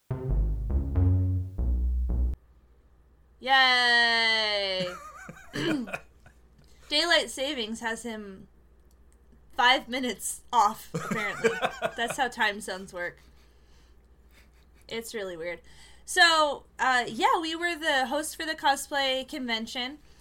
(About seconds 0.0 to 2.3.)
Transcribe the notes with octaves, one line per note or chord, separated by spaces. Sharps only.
C3
G#1
C#2
F#2
B1
B1